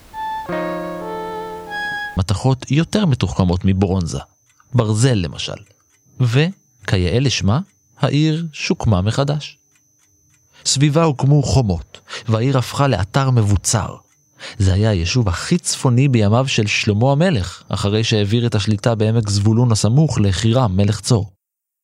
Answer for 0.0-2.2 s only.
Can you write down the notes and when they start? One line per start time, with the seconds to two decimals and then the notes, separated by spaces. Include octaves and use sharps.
0.15 A5
0.49 F3 D#4 C#5
1.03 A4
1.68 G#5 G#6